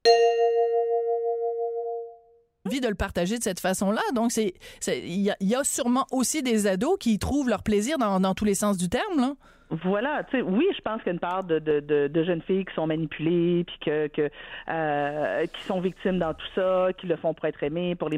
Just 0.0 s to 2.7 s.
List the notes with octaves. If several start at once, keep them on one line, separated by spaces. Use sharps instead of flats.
A#4 F5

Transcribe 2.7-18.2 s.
envie de le partager de cette façon-là. Donc c'est il y a, y a, sûrement aussi des ados qui trouvent leur plaisir dans, dans tous les sens du terme là. Voilà, tu sais, oui, je pense qu'il y a une part de, de, de, jeunes filles qui sont manipulées, puis que, que euh, qui sont victimes dans tout ça, qui le font pour être aimées pour les